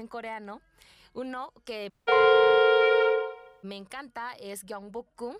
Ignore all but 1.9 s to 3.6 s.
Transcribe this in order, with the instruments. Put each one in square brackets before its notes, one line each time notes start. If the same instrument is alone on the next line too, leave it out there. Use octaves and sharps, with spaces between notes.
[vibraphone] A4 C5 [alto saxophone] A#4 [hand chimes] F#5 C6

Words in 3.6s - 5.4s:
me encanta es Gyeongbokgung,